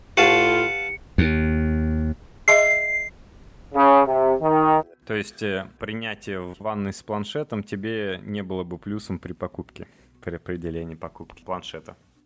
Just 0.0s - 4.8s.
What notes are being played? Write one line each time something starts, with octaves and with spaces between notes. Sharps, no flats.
A2 F4 G4 B4 F5 F#5 A5 C#7
D#2
G#4 D#5 E5 C7
C#3
C3
D#3